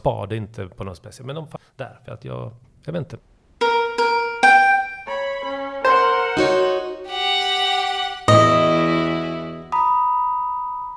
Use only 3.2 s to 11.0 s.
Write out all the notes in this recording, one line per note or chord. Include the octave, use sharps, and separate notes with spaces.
A#4
A#4
G5
C#5 B5
C#4
A#4 C5 F#5
D#4 F#4 C#5
G4 F#5
E2 A2 E4 F#4 D#5
A#5 B5 D#6